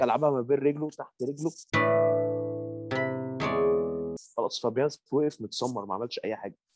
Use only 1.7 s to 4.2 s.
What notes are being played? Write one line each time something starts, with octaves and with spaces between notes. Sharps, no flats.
A2 E3 A3 D4 B4 D5
C3 B5
E2 G#3 C#5 D5